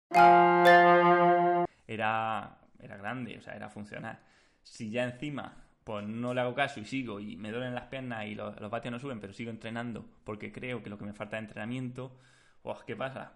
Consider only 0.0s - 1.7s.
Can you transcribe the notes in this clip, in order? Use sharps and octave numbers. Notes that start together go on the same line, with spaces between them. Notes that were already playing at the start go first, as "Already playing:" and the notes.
F3 F5 G#5 F6
C5 F5 A6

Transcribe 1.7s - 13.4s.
era, era grande, o sea, era funcional. Si ya encima pues no le hago caso y sigo y me duelen las piernas y los, los vatios no suben, pero sigo entrenando porque creo que lo que me falta es entrenamiento, pues ¿qué pasa?